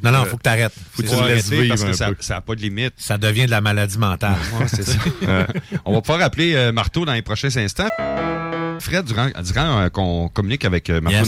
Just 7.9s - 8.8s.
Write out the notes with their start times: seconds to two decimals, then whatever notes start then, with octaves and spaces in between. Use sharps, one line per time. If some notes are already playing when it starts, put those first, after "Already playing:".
Already playing: E5
7.98 C#2
8.17 E3
8.35 E3
8.52 E3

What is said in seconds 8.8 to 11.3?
Fred, durant, durant euh, qu'on communique avec Marteau Yes.